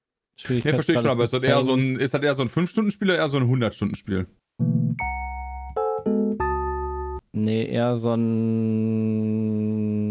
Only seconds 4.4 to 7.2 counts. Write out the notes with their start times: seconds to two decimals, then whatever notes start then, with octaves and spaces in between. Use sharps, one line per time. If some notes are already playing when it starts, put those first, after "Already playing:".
4.59 B2 D3 E3 A3 A#3
4.99 C2 F#5 A#5 C#7
5.76 A4 C5 F#5 G#5 E6
6.06 G#3 B3 F#4 A4
6.40 C#2 F#4 A5 D#6 A6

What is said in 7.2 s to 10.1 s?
Nee, eher so ein